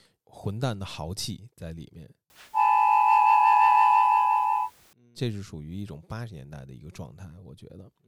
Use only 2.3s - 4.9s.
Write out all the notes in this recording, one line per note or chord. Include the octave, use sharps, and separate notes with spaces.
G#5 A5 B5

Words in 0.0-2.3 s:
混蛋的豪气在里面。